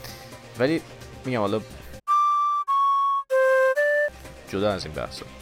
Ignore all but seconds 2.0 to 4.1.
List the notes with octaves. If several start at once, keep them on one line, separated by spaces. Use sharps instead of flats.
D6
C#6
C5
D5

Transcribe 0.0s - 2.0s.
ولی میگم حالا